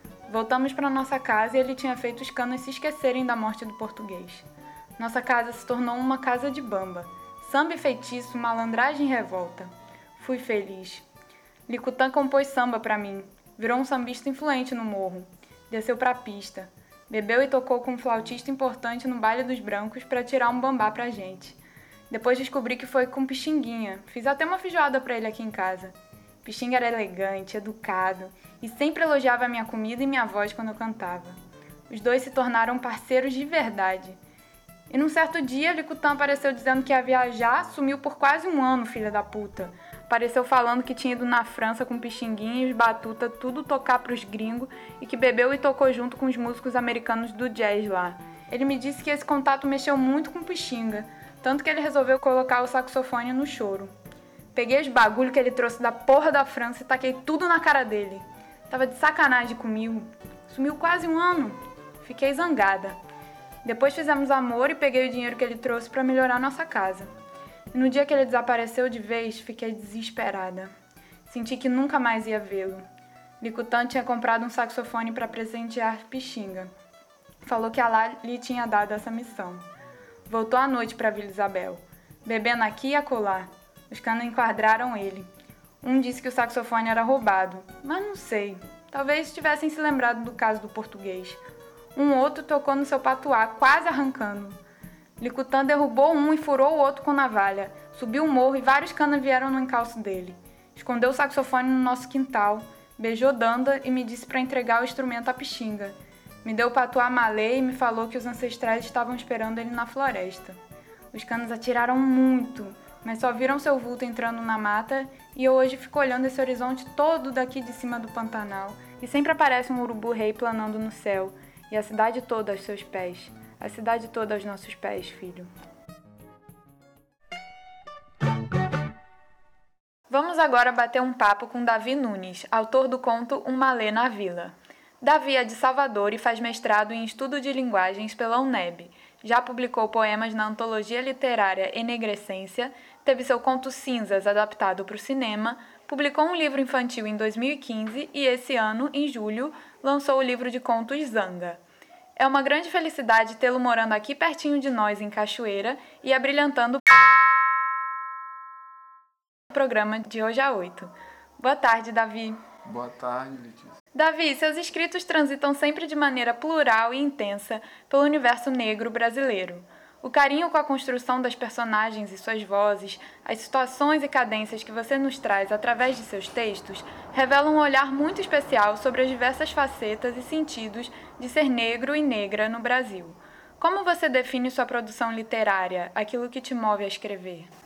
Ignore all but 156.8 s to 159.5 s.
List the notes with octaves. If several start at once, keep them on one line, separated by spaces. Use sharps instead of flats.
C6 E6 G#6 A#6 C#7